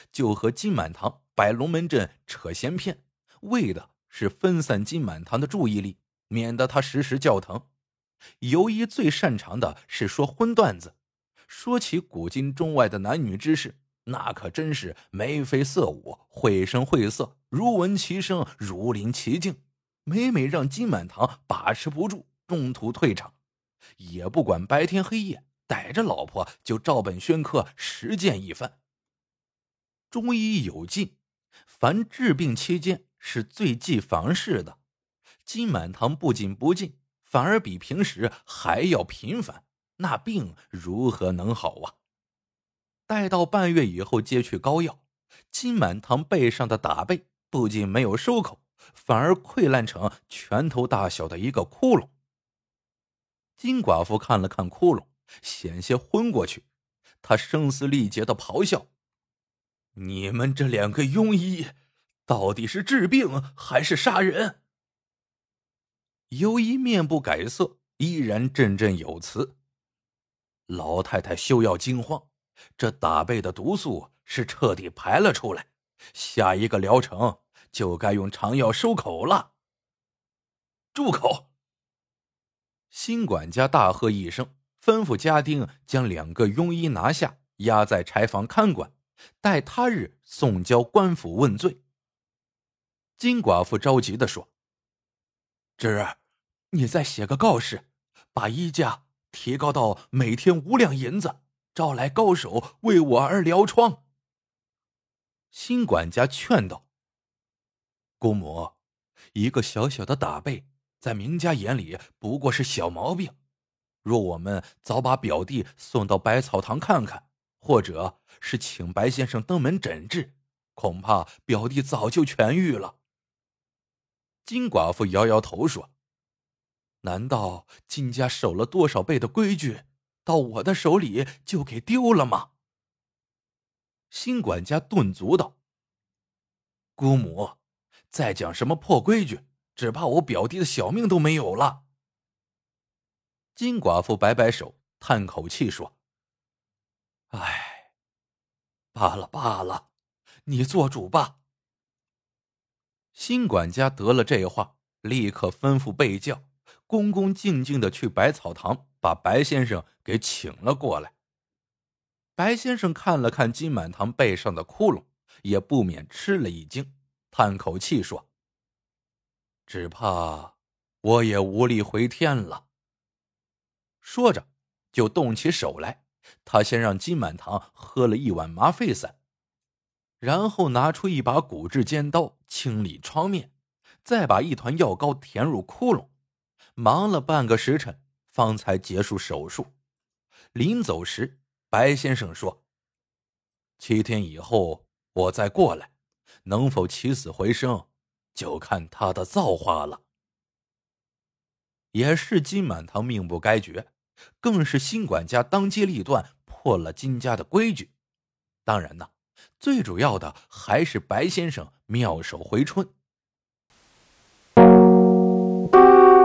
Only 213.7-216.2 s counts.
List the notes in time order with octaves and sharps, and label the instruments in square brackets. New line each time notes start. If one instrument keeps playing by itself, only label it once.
[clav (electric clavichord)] F#3 A#3
[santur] C4 F#4 G4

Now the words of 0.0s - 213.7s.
就和金满堂摆龙门阵扯闲篇，为的是分散金满堂的注意力，免得他时时叫疼。尤一最擅长的是说荤段子，说起古今中外的男女之事，那可真是眉飞色舞、绘声绘色、如闻其声、如临其境，每每让金满堂把持不住，中途退场。也不管白天黑夜，逮着老婆就照本宣科实践一番。中医有禁，凡治病期间是最忌房事的。金满堂不仅不进，反而比平时还要频繁，那病如何能好啊？待到半月以后接去膏药，金满堂背上的打背不仅没有收口，反而溃烂成拳头大小的一个窟窿。金寡妇看了看窟窿，险些昏过去。她声嘶力竭的咆哮：“你们这两个庸医，到底是治病还是杀人？”尤医面不改色，依然振振有词：“老太太休要惊慌，这打背的毒素是彻底排了出来，下一个疗程就该用长药收口了。”住口！新管家大喝一声，吩咐家丁将两个庸医拿下，押在柴房看管，待他日送交官府问罪。金寡妇着急的说：“侄儿，你再写个告示，把衣价提高到每天五两银子，招来高手为我儿疗疮。”新管家劝道：“姑母，一个小小的打背。”在明家眼里不过是小毛病，若我们早把表弟送到百草堂看看，或者是请白先生登门诊治，恐怕表弟早就痊愈了。金寡妇摇摇头说：“难道金家守了多少辈的规矩，到我的手里就给丢了吗？”新管家顿足道：“姑母，再讲什么破规矩？”只怕我表弟的小命都没有了。金寡妇摆摆手，叹口气说：“唉，罢了罢了，你做主吧。”新管家得了这话，立刻吩咐备轿，恭恭敬敬的去百草堂把白先生给请了过来。白先生看了看金满堂背上的窟窿，也不免吃了一惊，叹口气说。只怕我也无力回天了。说着，就动起手来。他先让金满堂喝了一碗麻沸散，然后拿出一把骨质尖刀清理疮面，再把一团药膏填入窟窿，忙了半个时辰，方才结束手术。临走时，白先生说：“七天以后我再过来，能否起死回生？”就看他的造化了。也是金满堂命不该绝，更是新管家当机立断破了金家的规矩。当然呢，最主要的还是白先生妙手回春。